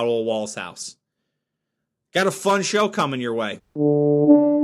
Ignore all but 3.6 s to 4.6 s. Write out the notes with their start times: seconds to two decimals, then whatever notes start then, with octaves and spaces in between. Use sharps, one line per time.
3.77 D3
4.28 D4